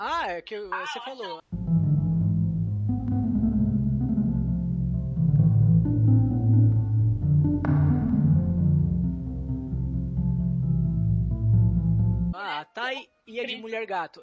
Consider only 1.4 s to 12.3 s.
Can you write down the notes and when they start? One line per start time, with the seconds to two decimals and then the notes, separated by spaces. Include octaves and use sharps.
1.52 G#1 F3
1.67 E3
1.75 G#2
1.83 D3
1.98 G#1 E3
2.21 G#2
2.44 G#1
2.67 G#2
2.89 G#1 B3
3.00 C4
3.12 G#2 B3
3.23 A3
3.34 C2 G#3
3.43 A3
3.52 G#3
3.58 C3
3.80 C2
4.01 C3 B3
4.09 A3
4.17 G#3
4.25 C2 F3
4.48 C3
4.71 C2
4.94 C3
5.16 A1 E3
5.28 D3
5.39 A2 E3
5.51 D3
5.62 A1 E3
5.85 A2 D4
6.07 A1 C4
6.30 A2 B3
6.53 A1 D4
6.76 A2
6.99 F1
7.22 F2 D3
7.44 F1 D4
7.67 F2 D3 C4
7.90 F1 B3
8.01 A3
8.13 F2 D3 G#3
8.24 E3
8.35 F1 F3
8.58 F2 D3
8.81 C2
9.04 C3
9.26 C2
9.49 C3
9.71 C2 F3
9.94 C3
10.17 C2 F3
10.40 C3
10.62 B1 E3
10.85 A2
11.08 B1
11.31 A2
11.53 B1 F3
11.76 A2 E3
11.99 B1 F3